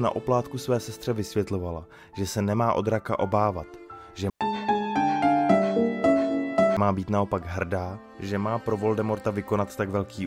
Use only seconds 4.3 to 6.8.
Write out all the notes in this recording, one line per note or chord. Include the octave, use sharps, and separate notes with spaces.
G#3 A5
G#3 G#5
D3 G5
D3 F5
G3 E5
A#3
C#4 E5
C#4
G3 E5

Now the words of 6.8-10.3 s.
má být naopak hrdá, že má pro Voldemorta vykonat tak velký